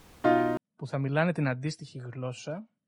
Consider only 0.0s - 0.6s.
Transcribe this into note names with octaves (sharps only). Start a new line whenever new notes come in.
B2 D#4 F4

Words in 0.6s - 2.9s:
που θα μιλάνε την αντίστοιχη γλώσσα